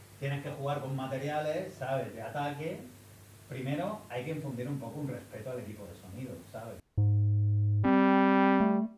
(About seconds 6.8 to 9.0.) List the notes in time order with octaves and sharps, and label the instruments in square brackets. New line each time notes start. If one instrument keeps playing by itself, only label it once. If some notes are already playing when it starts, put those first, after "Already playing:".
[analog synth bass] G#2
[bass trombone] G3 [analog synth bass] C4
[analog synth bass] A3